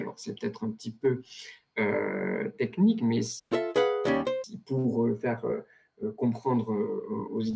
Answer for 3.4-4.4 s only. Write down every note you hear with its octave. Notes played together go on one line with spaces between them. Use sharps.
F4 A4 E5
G#4 B4 F5 F#5
D#2 G3 C#4
C5